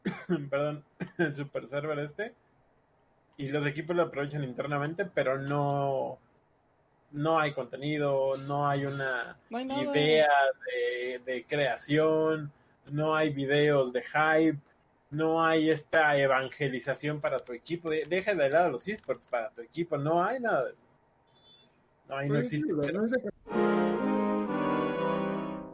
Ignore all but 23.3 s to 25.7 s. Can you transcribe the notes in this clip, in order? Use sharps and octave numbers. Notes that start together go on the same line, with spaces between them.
D3 F3 G#3 G#4 A#4
G#3 C4 D#4
D#3 G3 B3 D4 B4 C#5
E3 G3 C4 D#4